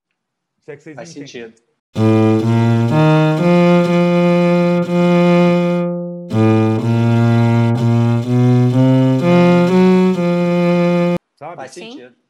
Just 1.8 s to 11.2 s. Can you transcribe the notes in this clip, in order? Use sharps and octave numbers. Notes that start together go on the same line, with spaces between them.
A2
A#2
D#3
F3
F3
F3
A2
A#2
A#2
B2
C3
F3
F#3
F3